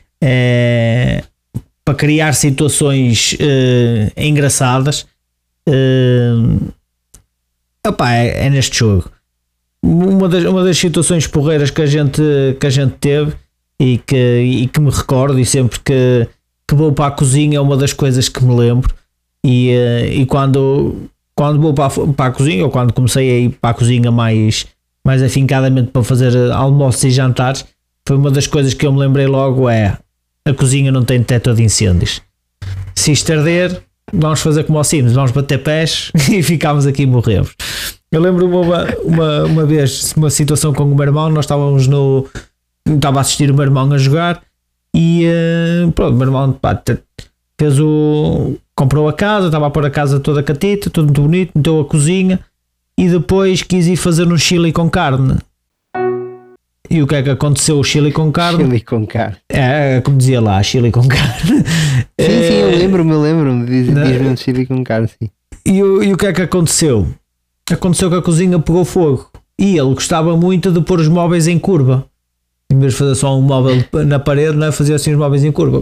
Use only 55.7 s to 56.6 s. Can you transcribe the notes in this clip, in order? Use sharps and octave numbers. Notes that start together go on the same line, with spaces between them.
B2 F#4